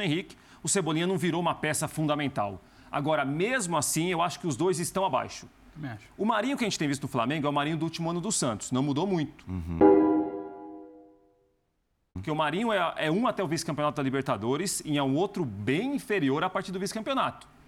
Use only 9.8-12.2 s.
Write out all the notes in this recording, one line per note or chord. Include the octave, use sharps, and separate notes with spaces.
D#4 G4 B4 F5 G#5 B5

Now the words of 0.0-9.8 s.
Henrique, o Cebolinha não virou uma peça fundamental. Agora, mesmo assim, eu acho que os dois estão abaixo. O Marinho que a gente tem visto no Flamengo é o Marinho do último ano do Santos. Não mudou muito. Uhum.